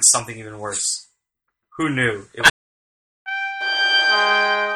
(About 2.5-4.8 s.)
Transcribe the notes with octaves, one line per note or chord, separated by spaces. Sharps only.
G5
G6
G#3